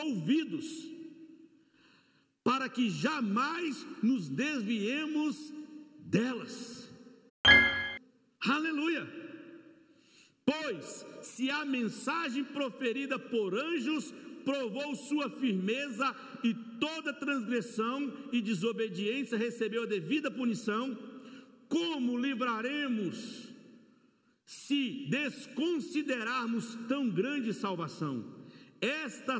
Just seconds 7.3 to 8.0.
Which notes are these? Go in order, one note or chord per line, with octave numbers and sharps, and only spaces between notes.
G#6 C7 G7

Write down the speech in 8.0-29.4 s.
Aleluia! Pois, se a mensagem proferida por anjos provou sua firmeza e toda transgressão e desobediência recebeu a devida punição, como livraremos se desconsiderarmos tão grande salvação? Esta